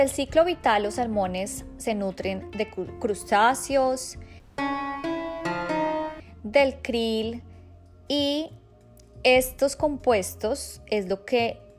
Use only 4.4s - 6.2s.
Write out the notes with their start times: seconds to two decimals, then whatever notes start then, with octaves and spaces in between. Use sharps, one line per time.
4.58 C#4
5.04 E4
5.45 F3
5.69 D#4